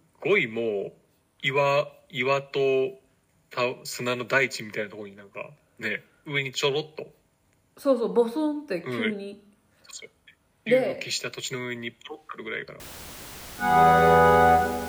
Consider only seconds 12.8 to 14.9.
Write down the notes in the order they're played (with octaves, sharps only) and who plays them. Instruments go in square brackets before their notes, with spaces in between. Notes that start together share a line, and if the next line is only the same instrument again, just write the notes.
[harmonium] E2 G3 B3 G#4 F#5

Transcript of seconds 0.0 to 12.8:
ごいもう、岩、岩とた砂の大地みたいなところになんか、ね、上にちょろっと、そうそうボソンって急に、そうでいうの消した土地の上にポロッとあるぐらいから。